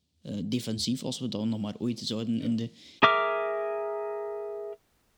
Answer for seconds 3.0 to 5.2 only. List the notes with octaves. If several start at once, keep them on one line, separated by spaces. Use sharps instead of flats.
G#4 A#4 E5 D6 F6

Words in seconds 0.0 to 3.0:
uh, defensief als we dan nog maar ooit zouden in de...